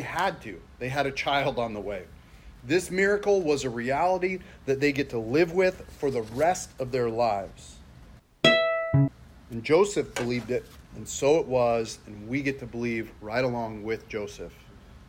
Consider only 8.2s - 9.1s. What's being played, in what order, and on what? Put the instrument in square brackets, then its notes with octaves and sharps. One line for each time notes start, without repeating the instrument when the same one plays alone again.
[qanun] E5
[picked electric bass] C#3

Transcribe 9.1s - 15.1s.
And Joseph believed it, and so it was, and we get to believe right along with Joseph.